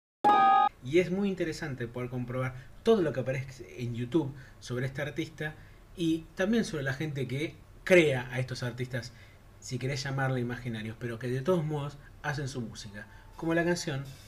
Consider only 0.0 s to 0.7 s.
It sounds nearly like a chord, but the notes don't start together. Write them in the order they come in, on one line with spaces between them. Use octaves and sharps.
G#5 D#6 G5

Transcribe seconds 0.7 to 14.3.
Y es muy interesante poder comprobar todo lo que aparece en YouTube sobre este artista y también sobre la gente que crea a estos artistas, si querés llamarle imaginarios, pero que de todos modos hacen su música, como la canción